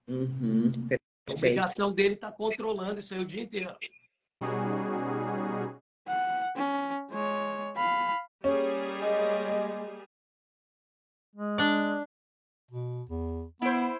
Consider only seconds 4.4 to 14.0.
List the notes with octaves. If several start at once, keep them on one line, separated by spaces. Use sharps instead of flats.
B2 G3 C#4 D#4 F#4 G#4
F#5
C#4
G#3 C#5
F5 B5
G3 A#3 C#4 G#4
G#3 D#5
G#3
D4 D5
B2
E2
B3 E4 C5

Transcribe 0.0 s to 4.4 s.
Uhum. A obrigação dele está controlando isso aí o dia inteiro.